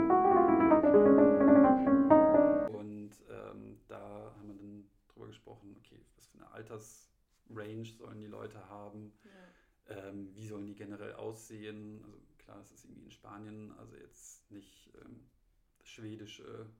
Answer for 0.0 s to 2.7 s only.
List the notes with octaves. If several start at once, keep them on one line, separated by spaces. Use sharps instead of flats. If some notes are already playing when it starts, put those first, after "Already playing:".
Already playing: E4
F#4
G4
F#4
F4
E4
E4
D#4
D4
G#3
C#4
D4
C#4
D4
C#4
C4
C#4
D#4
D4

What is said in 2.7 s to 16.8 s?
und ähm, da haben wir dann drüber gesprochen, okay, was für eine Altersrange sollen die Leute haben. Ähm, wie sollen die generell aussehen. Also klar, es ist irgendwie in Spanien, also jetzt nicht ähm, schwedische.